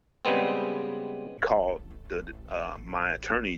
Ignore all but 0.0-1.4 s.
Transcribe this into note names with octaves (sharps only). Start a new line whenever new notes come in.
C#3 G3 G#3 B3 C4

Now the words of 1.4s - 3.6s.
called the uh, my attorney,